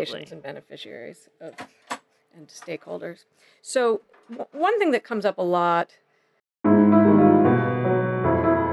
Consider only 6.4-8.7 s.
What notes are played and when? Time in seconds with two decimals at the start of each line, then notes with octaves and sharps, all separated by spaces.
6.64 G#2 E4
6.92 E4
7.05 D#3 G3
7.18 F4
7.45 B2
7.84 F#3
8.24 F2 E4
8.44 E4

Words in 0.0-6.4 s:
obligations and beneficiaries of, and stakeholders. So one thing that comes up a lot